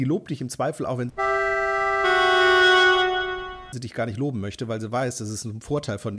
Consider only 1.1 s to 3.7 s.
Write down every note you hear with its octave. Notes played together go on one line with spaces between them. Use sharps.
G4 E5
F#4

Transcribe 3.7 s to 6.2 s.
sie dich gar nicht loben möchte, weil sie weiß, dass es ein Vorteil von